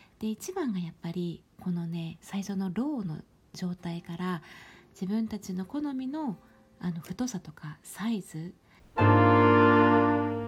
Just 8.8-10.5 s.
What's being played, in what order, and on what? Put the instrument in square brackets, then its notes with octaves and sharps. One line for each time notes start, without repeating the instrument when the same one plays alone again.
[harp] G#2 C5 A5 [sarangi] A#3 [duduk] D4 [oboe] F4